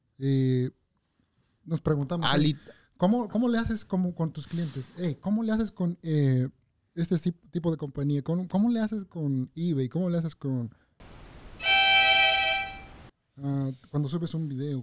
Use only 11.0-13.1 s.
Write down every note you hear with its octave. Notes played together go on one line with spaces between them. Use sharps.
E5 G5